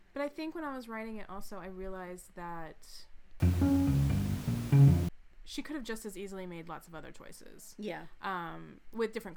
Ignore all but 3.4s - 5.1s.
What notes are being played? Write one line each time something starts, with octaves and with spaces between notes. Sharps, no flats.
F2
C#4
C#2
G1
A#1
C#3
F2